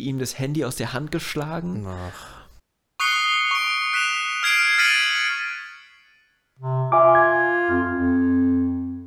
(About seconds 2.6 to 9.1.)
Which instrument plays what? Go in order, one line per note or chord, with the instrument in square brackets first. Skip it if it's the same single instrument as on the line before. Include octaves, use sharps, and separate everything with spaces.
[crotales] C#6 D#6 F#6 C7 C#7 G7
C#6 D7
F#6 B6 E7 F7
F6 G#6 C7 D7 D#7
F6 A6 B6 C#7 D#7 F#7
[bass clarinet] C3
[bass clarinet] F4 [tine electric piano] E5 G#5 D6
[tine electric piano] G#6
[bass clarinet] F2
F2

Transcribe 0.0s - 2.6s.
ihm das Handy aus der Hand geschlagen Ach,